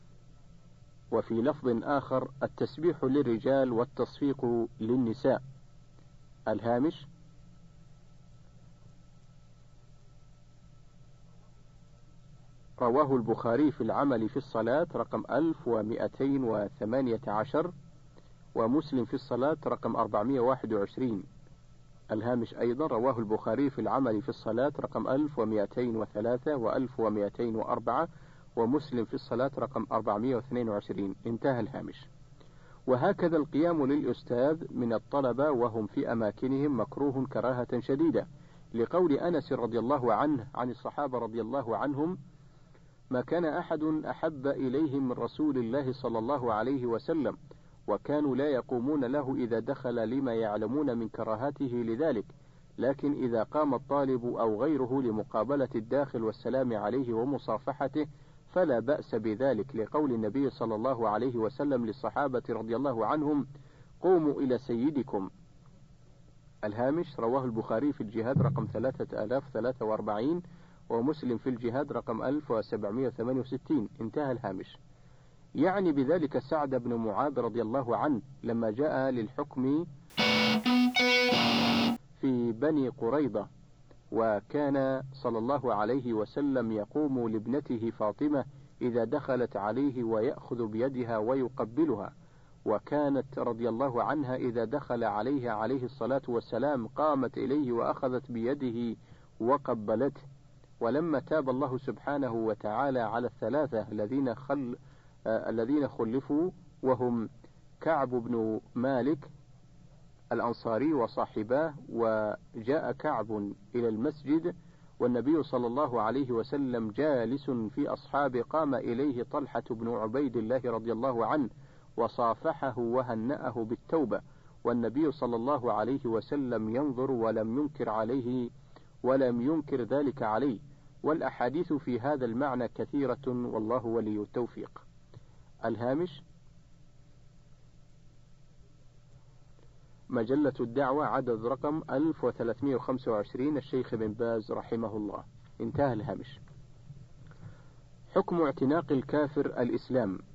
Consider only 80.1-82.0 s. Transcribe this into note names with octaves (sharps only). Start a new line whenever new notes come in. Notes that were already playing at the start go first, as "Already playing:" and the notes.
A3 B4 D5 F#5
B3
B4 F#5
A3 A#3 C#4 F4 D5 F#5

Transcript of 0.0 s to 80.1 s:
وفي لفظ آخر التسبيح للرجال والتصفيق للنساء. الهامش؟ رواه البخاري في العمل في الصلاة رقم 1218 ومسلم في الصلاة رقم 421 الهامش أيضا رواه البخاري في العمل في الصلاة رقم 1203 و 1204 ومسلم في الصلاة رقم 422 انتهى الهامش. وهكذا القيام للأستاذ من الطلبة وهم في أماكنهم مكروه كراهة شديدة. لقول أنس رضي الله عنه عن الصحابة رضي الله عنهم ما كان أحد أحب إليهم من رسول الله صلى الله عليه وسلم وكانوا لا يقومون له إذا دخل لما يعلمون من كراهته لذلك. لكن إذا قام الطالب أو غيره لمقابلة الداخل والسلام عليه ومصافحته فلا بأس بذلك لقول النبي صلى الله عليه وسلم للصحابة رضي الله عنهم قوموا إلى سيدكم. الهامش رواه البخاري في الجهاد رقم 3043 ومسلم في الجهاد رقم 1768 انتهى الهامش. يعني بذلك سعد بن معاذ رضي الله عنه لما جاء للحكم